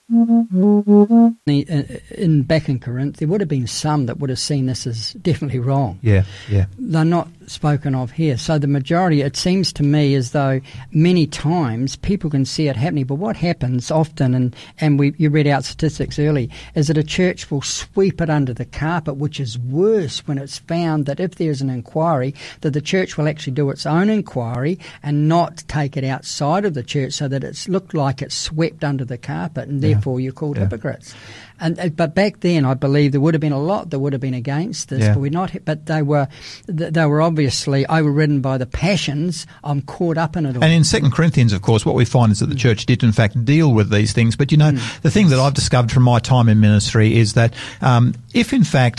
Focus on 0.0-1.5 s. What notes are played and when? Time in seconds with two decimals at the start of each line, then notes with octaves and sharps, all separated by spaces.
0.10 A#3
0.27 A#3
0.51 F#3
0.63 G#3
0.86 G#3
1.09 A#3